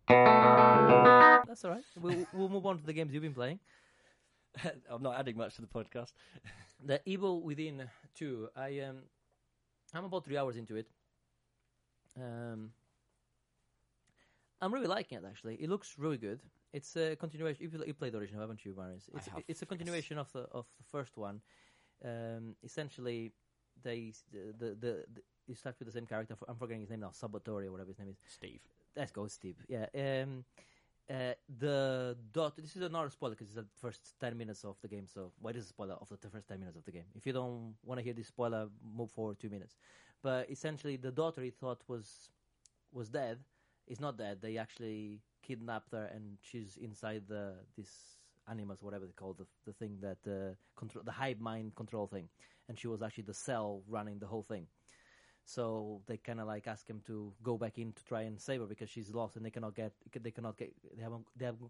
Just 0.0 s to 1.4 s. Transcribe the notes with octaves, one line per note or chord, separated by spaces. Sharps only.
B2
A3
B2
A3
C#2
B2
B3
D#4